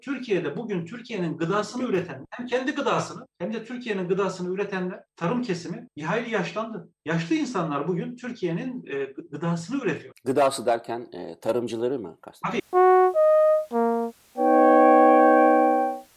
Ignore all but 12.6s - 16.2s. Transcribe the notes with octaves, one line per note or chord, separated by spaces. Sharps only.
F#4
D#5
A#3
B3 D#4 C#5 G5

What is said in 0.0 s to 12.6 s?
Türkiye'de bugün Türkiye'nin gıdasını üreten hem kendi gıdasını hem de Türkiye'nin gıdasını üretenler tarım kesimi bir hayli yaşlandı. Yaşlı insanlar bugün Türkiye'nin e, gıdasını üretiyor. Gıdası derken e, tarımcıları mı kastediyorsun?